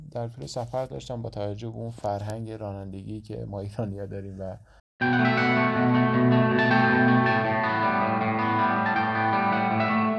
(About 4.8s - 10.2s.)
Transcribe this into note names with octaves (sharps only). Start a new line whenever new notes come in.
B2 G5
F#5
A3
E5
B2 F#5
A3
B2
A3
B2
A3
B2
A5
A3 G5
B2
A3
A2 A5
A2
B3
G3
A2
A2
B3
G3
A2
A5
A2 G5
B3
G3
A2 F#5
A2
E5
A3